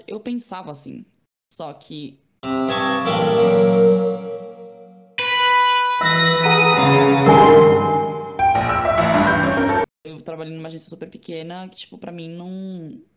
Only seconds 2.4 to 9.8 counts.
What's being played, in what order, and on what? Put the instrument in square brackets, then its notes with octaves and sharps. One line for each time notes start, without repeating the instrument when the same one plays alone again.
[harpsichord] C3
G2 D#5 G#5 A5 C#6
A1 A#2 G3 A4 D#5
F#2 A#2
[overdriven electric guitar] B4
[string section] E3 A#6 [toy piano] E5 [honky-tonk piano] E6
[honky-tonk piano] G#4 F#5 A#5 [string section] D#6
[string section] C#3 F5
[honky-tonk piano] G2 D#3 G#3 [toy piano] A#4 G#5 [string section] C6
[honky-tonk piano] G5
A#1
E6
E5
A1
G2
G6
C#4
A#4
A4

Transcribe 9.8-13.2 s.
eu trabalhei numa agência super pequena, que, tipo, pra mim não.